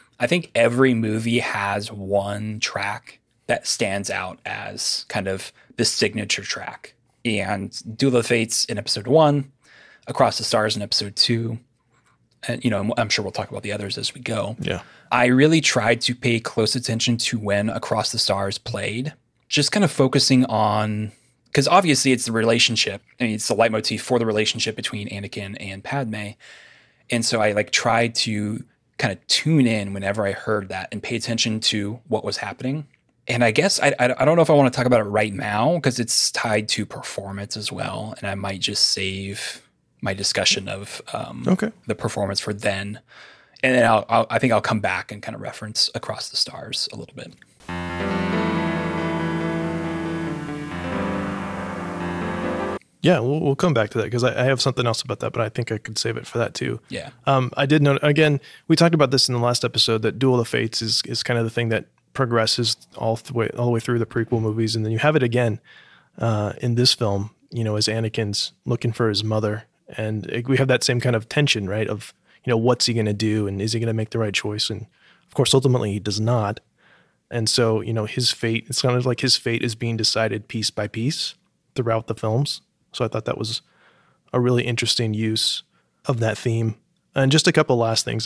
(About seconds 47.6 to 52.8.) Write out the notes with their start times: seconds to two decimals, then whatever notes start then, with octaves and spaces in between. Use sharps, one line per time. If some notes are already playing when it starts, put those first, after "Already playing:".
47.69 F2
47.90 F2
48.00 G3 B3
48.11 F2
48.33 E3 A3
48.55 E3
48.76 E3
48.97 E3
49.19 E3
49.41 E3
49.62 F2
49.84 E3
50.05 E3
50.27 D3
50.48 D3
50.71 F2
50.84 C4
50.92 G1 G3 B3
51.13 D3
51.35 F2
51.57 G1
51.78 F3
52.00 F2
52.21 G1 A3 C4
52.43 F3 B3 D4
52.60 G4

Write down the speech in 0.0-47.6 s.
i think every movie has one track that stands out as kind of the signature track and Duel of the Fates in episode one, Across the Stars in episode two. And, you know, I'm sure we'll talk about the others as we go. Yeah. I really tried to pay close attention to when Across the Stars played, just kind of focusing on, because obviously it's the relationship. I mean, it's the leitmotif for the relationship between Anakin and Padme. And so I like tried to kind of tune in whenever I heard that and pay attention to what was happening and I guess I, I, I don't know if I want to talk about it right now because it's tied to performance as well, and I might just save my discussion of um, okay. the performance for then, and then I'll, I'll, i think I'll come back and kind of reference across the stars a little bit.